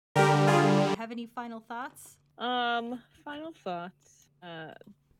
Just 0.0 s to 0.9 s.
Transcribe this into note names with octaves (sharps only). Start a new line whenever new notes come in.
D3 G3 G4 A#4
F4 G#4